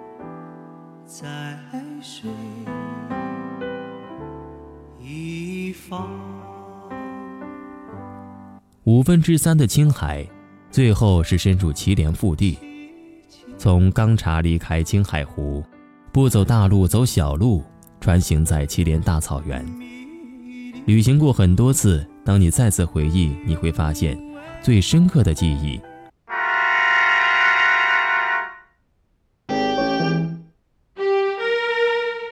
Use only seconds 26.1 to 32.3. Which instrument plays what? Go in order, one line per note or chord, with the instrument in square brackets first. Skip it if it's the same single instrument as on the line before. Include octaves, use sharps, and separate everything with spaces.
[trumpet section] G3 A3 F4 F#4 A#5
[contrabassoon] G#1 [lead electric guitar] G4
[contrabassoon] A1 [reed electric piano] C#5
[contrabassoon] G#1 [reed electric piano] E3
[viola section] G4
A#4